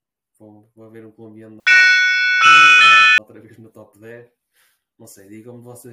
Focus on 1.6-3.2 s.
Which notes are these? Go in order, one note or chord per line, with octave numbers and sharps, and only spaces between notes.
F#6 A#6 C#7 D7 E7
E6 F#6 D#7 E7 F#7
E6 F#6 A6 G7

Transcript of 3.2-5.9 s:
outra vez no top 10. Não sei, digam-me vossa